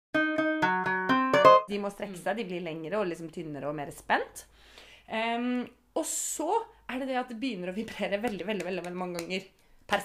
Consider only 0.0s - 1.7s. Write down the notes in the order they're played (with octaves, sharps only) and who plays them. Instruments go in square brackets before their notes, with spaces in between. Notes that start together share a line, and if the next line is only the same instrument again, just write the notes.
[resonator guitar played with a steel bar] D#4
D#4
F#3
F#3
C4
F#3 D5
C5 D#5